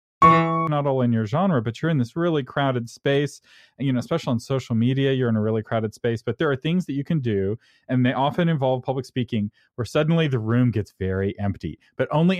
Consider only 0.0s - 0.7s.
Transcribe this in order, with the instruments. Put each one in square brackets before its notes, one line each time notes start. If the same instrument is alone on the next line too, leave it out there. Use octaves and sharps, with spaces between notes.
[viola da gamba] E3 [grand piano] C#6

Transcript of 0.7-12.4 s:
not all in your genre, but you're in this really crowded space. You know, especially on social media, you're in a really crowded space. But there are things that you can do, and they often involve public speaking, where suddenly the room gets very empty, but only